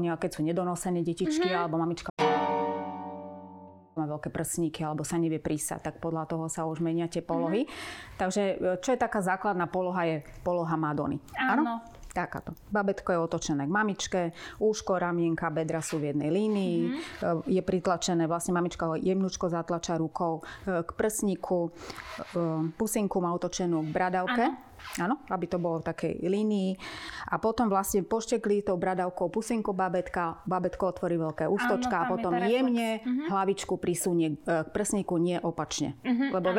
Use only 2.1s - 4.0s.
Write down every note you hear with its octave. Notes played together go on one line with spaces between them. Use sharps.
F#2 G3 D4 A#4 F#5